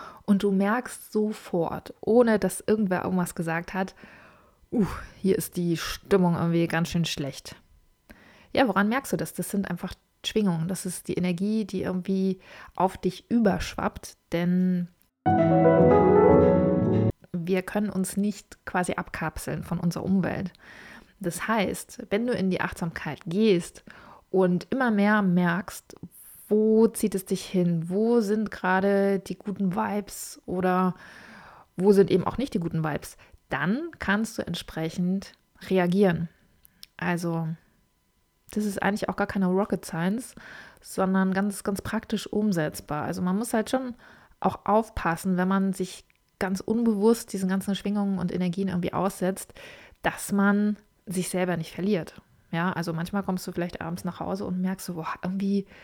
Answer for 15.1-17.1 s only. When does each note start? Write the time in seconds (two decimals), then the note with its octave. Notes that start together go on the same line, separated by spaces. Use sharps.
15.26 G#2 E3 F#5
15.38 E5
15.51 C#5
15.64 B4
15.77 E2 D#3 F#3 B4
15.91 G#4
16.03 F#4
16.15 A4
16.23 B4
16.28 E2 D#3 F#3 C#5
16.80 A2 F#3